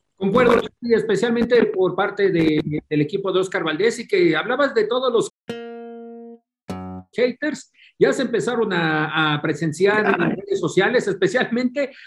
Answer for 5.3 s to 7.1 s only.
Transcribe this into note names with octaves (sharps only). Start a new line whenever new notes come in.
A#3
F#2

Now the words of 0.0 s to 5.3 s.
Concuerdo, especialmente por parte del equipo de Oscar Valdés y que hablabas de todos los